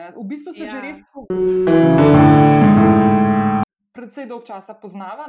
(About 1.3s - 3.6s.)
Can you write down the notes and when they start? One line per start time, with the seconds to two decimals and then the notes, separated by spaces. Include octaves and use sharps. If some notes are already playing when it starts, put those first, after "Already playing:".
Already playing: F#3
1.67 E3
1.82 C#3
1.98 D3
2.14 A2
2.62 G#2
2.77 A2